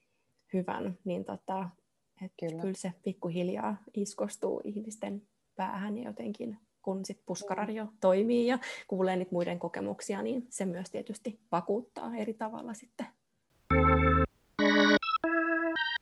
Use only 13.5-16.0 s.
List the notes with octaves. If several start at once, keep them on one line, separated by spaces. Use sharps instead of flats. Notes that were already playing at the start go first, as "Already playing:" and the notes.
D#2 C4 A4
G#3 D4 B5 C#6 A#6
E6
E4
A#5 G6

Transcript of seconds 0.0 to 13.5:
hyvän niin tota, että kyllä. kyllä se pikkuhiljaa iskostuu ihmisten päähän ja jotenkin kun sit puskaradio toimii ja kuulee niitä muiden kokemuksia, niin se myös tietysti vakuuttaa eri tavalla sitten.